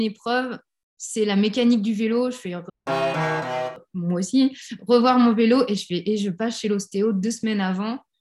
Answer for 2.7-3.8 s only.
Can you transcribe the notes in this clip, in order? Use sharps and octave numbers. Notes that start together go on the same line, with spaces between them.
C3 E3
B2 D#3
B2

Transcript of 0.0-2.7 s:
épreuve, c'est la mécanique du vélo, je fais